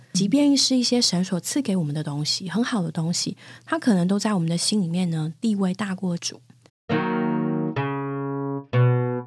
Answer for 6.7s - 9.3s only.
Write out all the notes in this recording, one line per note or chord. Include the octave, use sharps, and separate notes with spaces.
D#3 F#3 A#3
C#3
B2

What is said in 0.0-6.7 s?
即便是一些神所赐给我们的东西，很好的东西，它可能都在我们的心里面呢，地位大过主。